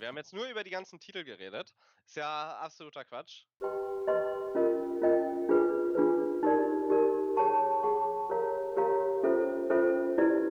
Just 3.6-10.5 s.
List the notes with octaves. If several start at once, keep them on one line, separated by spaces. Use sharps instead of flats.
G4 B4 D#5 G5 C6
G4 B4 D#5 G5 C6
C#4 F4 A#4 D#5 G5
C#4 F4 A#4 D#5 G5
D4 F4 G#4 B4
D4 F4 G#4 B4
D#4 G4 A#4 D5
D#4 G4 A#4 D5
G#4 C#5 F#5 A5 C#6
G#4 C#5 F#5 A5 C#6
G4 A#4 C#5 F5 A#5
G4 A#4 C#5 F5 A#5
C#4 F4 A4 C5 E5
C#4 F4 A4 C5 E5
E4 G4 B4 D5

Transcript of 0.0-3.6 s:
Wir haben jetzt nur über die ganzen Titel geredet. Ist ja absoluter Quatsch.